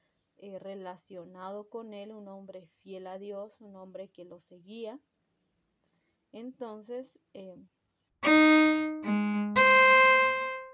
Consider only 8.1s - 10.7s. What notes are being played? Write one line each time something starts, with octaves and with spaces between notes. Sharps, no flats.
D#4
G#3
C5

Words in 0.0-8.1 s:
eh, relacionado con él, un hombre fiel a Dios, un hombre que lo seguía. Entonces, eh,